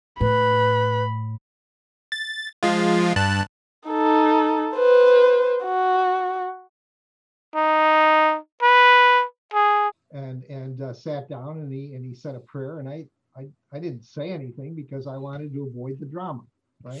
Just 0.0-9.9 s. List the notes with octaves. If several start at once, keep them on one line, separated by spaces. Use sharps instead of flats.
A2 B4 B5
A6
F3 G#3 F4
G2 A5 F#6
D#4 A4
B4 C5
F#4
D#4
B4
G#4